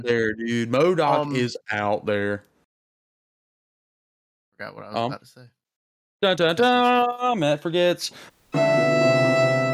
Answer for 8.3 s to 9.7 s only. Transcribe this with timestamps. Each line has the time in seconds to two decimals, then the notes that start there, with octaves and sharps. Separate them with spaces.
8.54 D3 E5
8.77 B2
9.01 C3
9.24 C3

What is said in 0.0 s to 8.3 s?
there, dude. Modoc Um, is out there. forgot what i was Um, about to say Dun, dun, dun, Matt forgets.